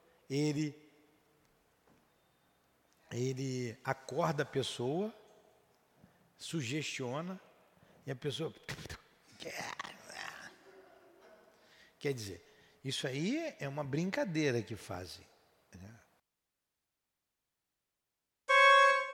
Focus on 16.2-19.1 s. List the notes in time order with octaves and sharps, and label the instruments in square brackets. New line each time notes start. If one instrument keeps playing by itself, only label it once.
[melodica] C5 C#5 C#6